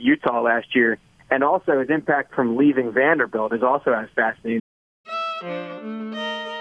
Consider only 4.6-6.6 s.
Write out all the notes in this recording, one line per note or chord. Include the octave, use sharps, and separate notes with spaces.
E5
F3 D4
A3
A#4 D#5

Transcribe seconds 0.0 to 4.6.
Utah last year and also his impact from leaving Vanderbilt is also as fascinating.